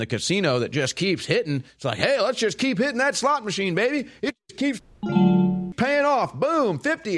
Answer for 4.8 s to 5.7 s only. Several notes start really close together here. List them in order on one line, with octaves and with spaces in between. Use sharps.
G#3 F4 D3 A3 F#3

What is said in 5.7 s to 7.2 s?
paying off. Boom, 50,